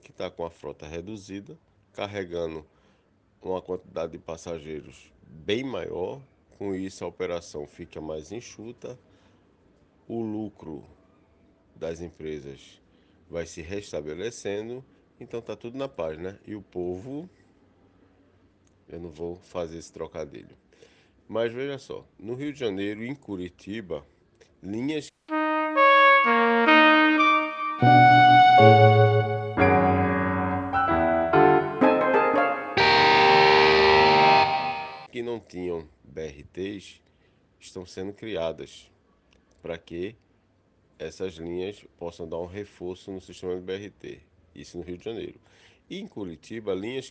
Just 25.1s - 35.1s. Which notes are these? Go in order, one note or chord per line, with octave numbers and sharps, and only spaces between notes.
D#4
C#5
A#3
D#4
D6
B2 D4 F#5
A2 G#4 C#5
G#1 F#2 G#4 C#5 D7
G5 E6 F#6
E2 E4
D3 G3 F4 A4 F#5
C4 D#4 A4 D#5 G#5 A5
C5
G#4 A#4 A5
D4 C#5 F5
G4 A#4